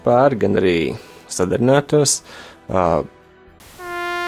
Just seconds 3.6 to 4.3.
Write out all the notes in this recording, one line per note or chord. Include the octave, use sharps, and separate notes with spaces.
F4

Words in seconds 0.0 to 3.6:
pāri, gan arī sadarbinātos, uh,